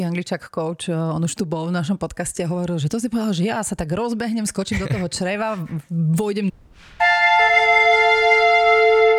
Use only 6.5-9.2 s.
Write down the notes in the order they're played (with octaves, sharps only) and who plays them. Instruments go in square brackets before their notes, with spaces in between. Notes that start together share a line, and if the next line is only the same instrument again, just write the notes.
[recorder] F5 [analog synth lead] A5
[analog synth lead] A4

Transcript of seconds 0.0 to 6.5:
angličak coach, on už tu bol v našom podcaste a hovoril, že to si povedal, že ja sa tak rozbehnem, skočím do toho čreva, vojdem